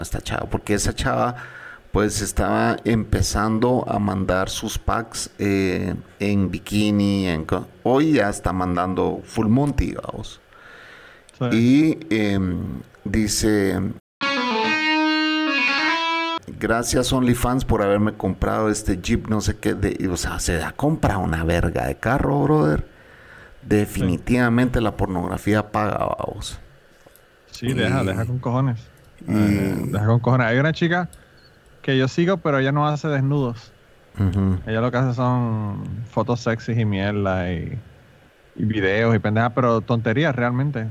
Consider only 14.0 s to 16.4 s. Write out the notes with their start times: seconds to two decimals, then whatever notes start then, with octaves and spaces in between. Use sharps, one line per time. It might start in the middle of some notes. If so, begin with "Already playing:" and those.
14.22 C#4
14.37 B3
14.51 A3
14.64 D#4
15.47 C#4
15.58 B3
15.67 C#4
15.78 D#4
15.88 E4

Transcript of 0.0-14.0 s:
esta chava, porque esa chava pues estaba empezando a mandar sus packs eh, en bikini, en, hoy ya está mandando full monty, vamos. Y em, dice,